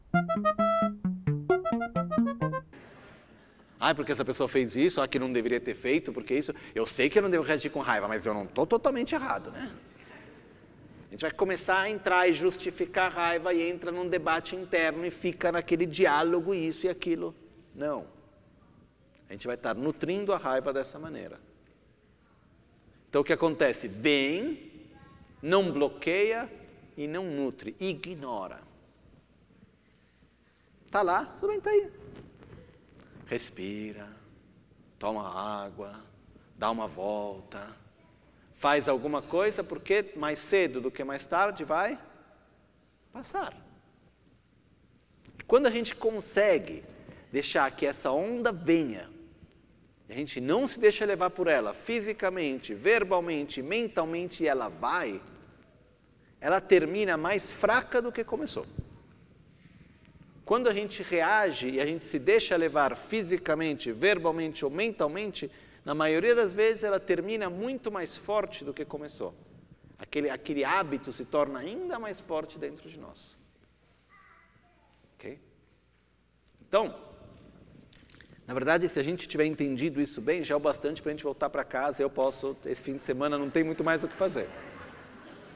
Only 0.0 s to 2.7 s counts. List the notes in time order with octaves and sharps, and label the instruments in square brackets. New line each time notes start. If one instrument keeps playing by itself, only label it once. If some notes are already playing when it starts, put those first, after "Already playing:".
[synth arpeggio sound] F3 [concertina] F5
[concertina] E5
[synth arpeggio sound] G#3
[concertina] D#5
[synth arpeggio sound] G#3 [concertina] E5
[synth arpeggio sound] G#3
F#3
D3
[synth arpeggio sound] F#4 [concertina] F5
[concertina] E5
[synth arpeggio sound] A#3
[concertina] F5
[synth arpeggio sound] F3 [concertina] E5
[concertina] D#5
[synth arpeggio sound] A#3
[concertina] C#5
[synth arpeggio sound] D#3 [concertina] C5
[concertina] C5